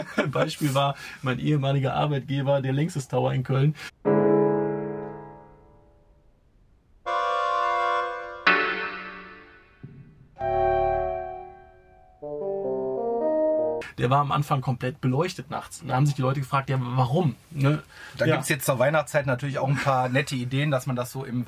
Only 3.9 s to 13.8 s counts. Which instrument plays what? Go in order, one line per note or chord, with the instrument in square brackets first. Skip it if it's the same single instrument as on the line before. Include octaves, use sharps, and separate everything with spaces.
[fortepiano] G#2 D3 G#3 E4
[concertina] F4 B4 C5 D5 F5 C#6
[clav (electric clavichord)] F#3 D4 F4 G4 A4
[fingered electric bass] D1 [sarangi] F#3 [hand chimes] E5 [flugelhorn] G5
[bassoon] D3
G3
C3
A#3
D#4
A#2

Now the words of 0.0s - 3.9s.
Beispiel war mein ehemaliger Arbeitgeber, der Längstes Tower in Köln,